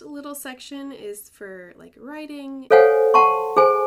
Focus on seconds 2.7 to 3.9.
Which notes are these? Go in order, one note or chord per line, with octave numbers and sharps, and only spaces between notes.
A4 C5 C#5 F5 F#5 G#5
F#5 A5 C6 C#6
G#4 C5 G#5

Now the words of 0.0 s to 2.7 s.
little section is for like writing